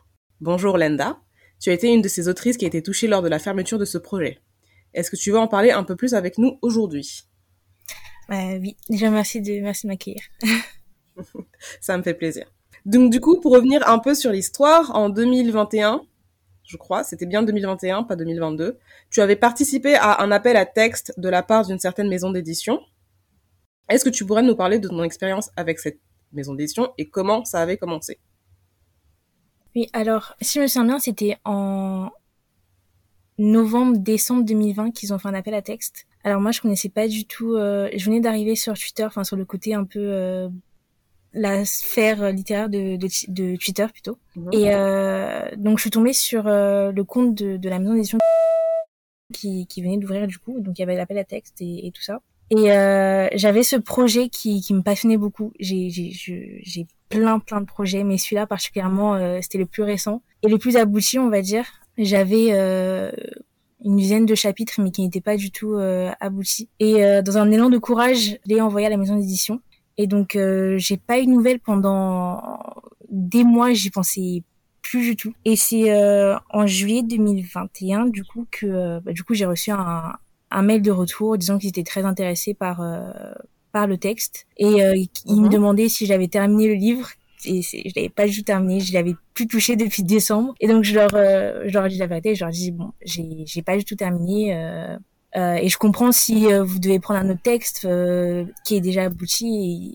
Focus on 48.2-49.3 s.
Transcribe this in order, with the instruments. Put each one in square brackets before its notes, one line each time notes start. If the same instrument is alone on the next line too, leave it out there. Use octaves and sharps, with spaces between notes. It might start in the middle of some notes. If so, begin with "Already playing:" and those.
Already playing: [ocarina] E5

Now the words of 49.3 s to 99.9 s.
qui, qui venait d'ouvrir du coup, donc il y avait l'appel à texte et, et tout ça. Et euh, j'avais ce projet qui, qui me passionnait beaucoup. J'ai j'ai plein plein de projets, mais celui-là particulièrement euh, c'était le plus récent et le plus abouti, on va dire. J'avais euh, une dizaine de chapitres, mais qui n'étaient pas du tout aboutis. Et dans un élan de courage, je l'ai envoyé à la maison d'édition et donc euh, j'ai pas eu de nouvelles pendant des mois, j'y pensais plus du tout. Et c'est euh, en juillet 2021 du coup que euh, bah, du coup j'ai reçu un, un mail de retour disant qu'ils étaient très intéressés par par le texte. Et ils me mhm. demandaient si j'avais terminé le livre. Et je l'avais pas du tout terminé, je l'avais plus touché depuis décembre. Et donc je leur je leur ai dit la vérité, je leur ai dit bon, j'ai j'ai pas du tout terminé euh, euh, et je comprends si euh, vous devez prendre un autre texte euh, qui est déjà abouti.